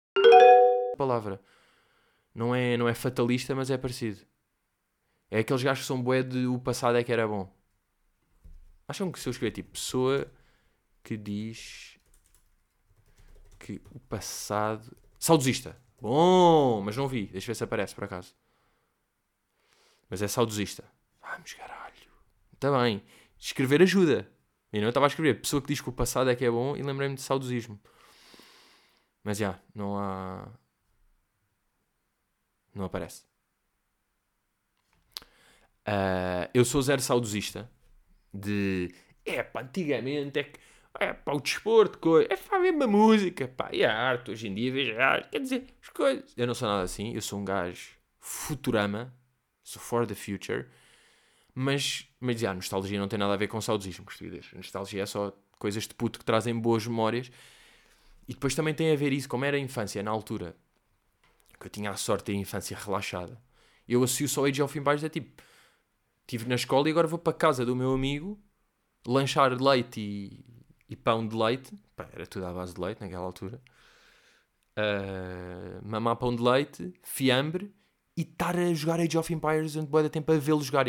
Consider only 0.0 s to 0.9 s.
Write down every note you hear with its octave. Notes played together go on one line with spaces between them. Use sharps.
G4
A#4
F#5
B4